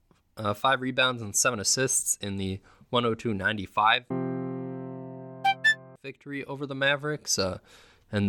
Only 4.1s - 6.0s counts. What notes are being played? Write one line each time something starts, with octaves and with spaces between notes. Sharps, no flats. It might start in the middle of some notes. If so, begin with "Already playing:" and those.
Already playing: C3 F3 C4 G4
G5
A6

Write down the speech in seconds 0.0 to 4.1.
five rebounds, and seven assists in the 102 95